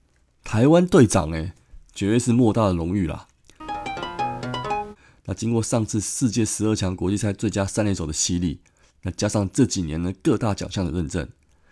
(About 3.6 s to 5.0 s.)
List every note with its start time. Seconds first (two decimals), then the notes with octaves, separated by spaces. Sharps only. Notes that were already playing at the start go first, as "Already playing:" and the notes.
Already playing: D#4
3.69 G#5
3.74 G2
3.86 G5
3.97 F3
4.03 B5
4.19 B1 G#5
4.43 B2
4.54 B5
4.64 G#3
4.70 G#5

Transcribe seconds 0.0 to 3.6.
台湾队长诶，绝对是莫大的荣誉啦。